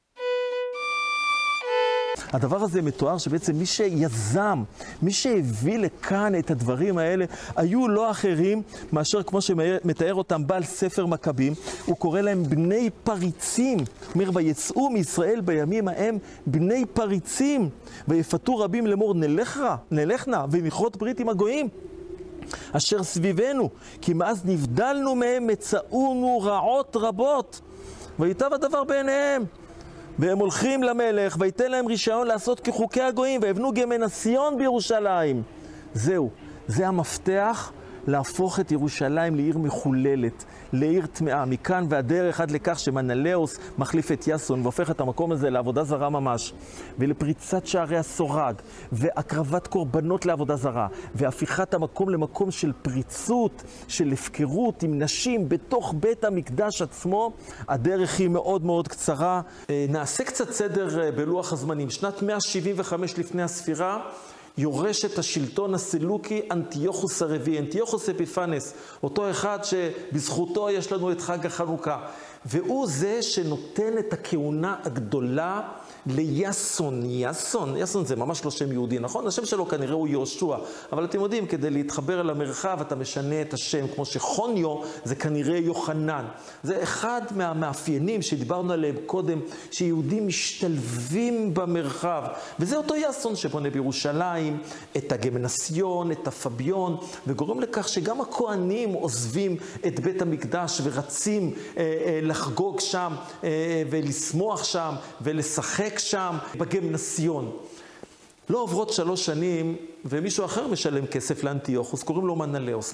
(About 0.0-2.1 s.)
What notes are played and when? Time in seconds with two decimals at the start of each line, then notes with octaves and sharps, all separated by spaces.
0.19 B4
0.78 D6
1.64 A4 B4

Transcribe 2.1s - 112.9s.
הדבר הזה מתואר שבעצם מי שיזם, מי שהביא לכאן את הדברים האלה, היו לא אחרים מאשר כמו שמתאר אותם בעל ספר מכבים, הוא קורא להם בני פריצים. אומר, ויצאו מישראל בימים ההם בני פריצים, ויפתו רבים לאמור נלך נלך נא, ונכרות ברית עם הגויים. אשר סביבנו, כי מאז נבדלנו מהם מצאונו רעות רבות, ויטב הדבר בעיניהם. והם הולכים למלך, וייתן להם רישיון לעשות כחוקי הגויים, ויבנו גמנסיון בירושלים. זהו, זה המפתח להפוך את ירושלים לעיר מחוללת, לעיר טמאה. מכאן והדרך עד לכך שמנלאוס מחליף את יאסון והופך את המקום הזה לעבודה זרה ממש, ולפריצת שערי הסורג, והקרבת קורבנות לעבודה זרה, והפיכת המקום למקום של פריצות, של הפקרות עם נשים בתוך בית המקדש עצמו, הדרך היא מאוד מאוד קצרה. אה, נעשה קצת סדר אה, בלוח הזמנים. שנת 175 לפני הספירה, יורש את השלטון הסלוקי אנטיוכוס הרביעי, אנטיוכוס אפיפנס, אותו אחד שבזכותו יש לנו את חג החנוכה. והוא זה שנותן את הכהונה הגדולה ליאסון. יאסון, יאסון זה ממש לא שם יהודי, נכון? השם שלו כנראה הוא יהושע, אבל אתם יודעים, כדי להתחבר אל המרחב אתה משנה את השם, כמו שחוניו זה כנראה יוחנן. זה אחד מהמאפיינים שדיברנו עליהם קודם, שיהודים משתלבים במרחב. וזה אותו יאסון שבונה בירושלים את הגמנסיון, את הפביון, וגורם לכך שגם הכוהנים עוזבים את בית המקדש ורצים אה, אה, לחגוג שם אה, ולשמוח שם ולשחק שם בגמנסיון. לא עוברות שלוש שנים, ומישהו אחר משלם כסף לאנטיוכוס, קוראים לו מנלאוס.